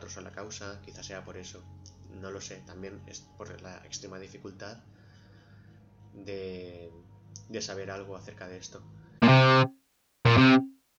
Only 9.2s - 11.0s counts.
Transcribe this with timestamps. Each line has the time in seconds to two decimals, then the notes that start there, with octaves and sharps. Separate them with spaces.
9.23 A#2
9.28 C3
10.25 A#2
10.37 C3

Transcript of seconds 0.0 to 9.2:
otros a la causa, quizás sea por eso. No lo sé, también es por la extrema dificultad de, de saber algo acerca de esto.